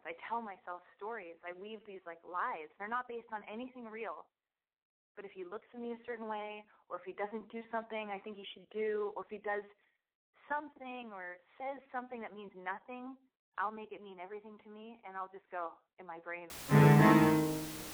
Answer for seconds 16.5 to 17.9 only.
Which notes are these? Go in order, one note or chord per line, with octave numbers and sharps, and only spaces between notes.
D3 E3 G#3 C4
D#3 A3 C4 E4 A4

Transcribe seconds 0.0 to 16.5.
I tell myself stories. I weave these like lies. They're not based on anything real. But if he looks at me a certain way, or if he doesn't do something I think he should do, or if he does something or says something that means nothing, I'll make it mean everything to me, and I'll just go in my brain.